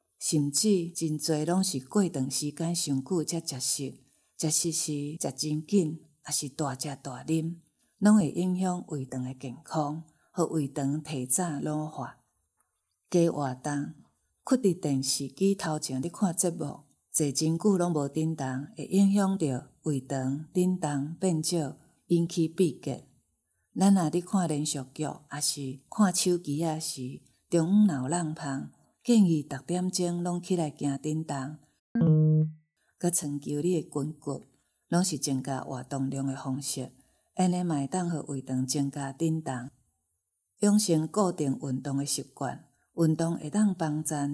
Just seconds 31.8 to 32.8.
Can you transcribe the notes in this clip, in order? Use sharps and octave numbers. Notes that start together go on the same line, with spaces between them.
A#3
E3
D#3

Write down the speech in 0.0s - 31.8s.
甚至真侪拢是过长时间伤久才食食，食食时食真紧，也是大食大啉，拢会影响胃肠的健康，互胃肠提早老化。加活动，困伫电视机头前咧看节目。坐真久拢无振动，会影响着胃肠振动变少，引起闭结。咱若伫看连续剧，也是看手机仔时，中午脑浪芳，建议逐点钟拢起来行叮当，